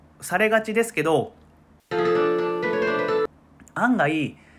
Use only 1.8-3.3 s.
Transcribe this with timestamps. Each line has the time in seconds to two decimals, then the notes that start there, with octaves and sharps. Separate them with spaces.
1.91 F3 A4
1.98 G#4
2.05 A4
2.15 D4
2.38 D4
2.63 A3 B4
2.73 C#5
2.82 C5
2.87 D4
2.99 B4
3.08 A4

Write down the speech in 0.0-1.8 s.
されがちですけど、